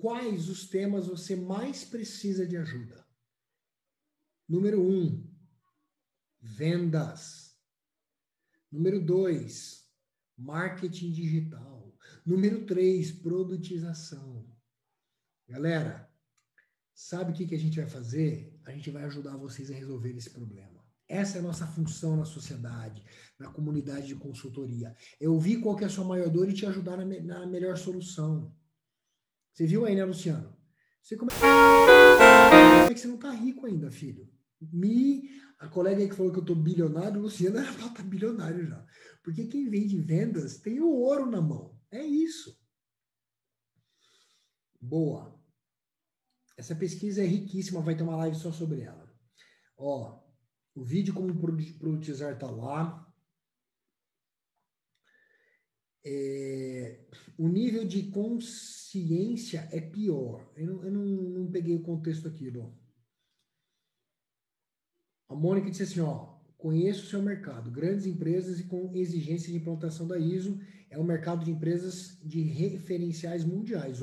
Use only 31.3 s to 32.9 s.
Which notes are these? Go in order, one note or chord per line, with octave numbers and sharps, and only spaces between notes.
C#4 A#4
D4 F#4 G#4 B4
A3 C4 E4 A#4 C5 F5
E3 F3 A#3 D#4